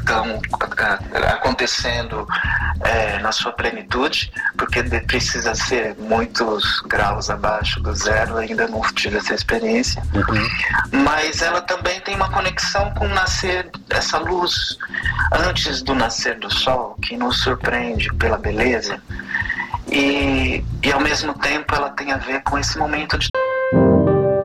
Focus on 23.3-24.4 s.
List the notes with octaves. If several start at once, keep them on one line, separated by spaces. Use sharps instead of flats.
C5
F2 A2 C3 D#3 G3
G4 D5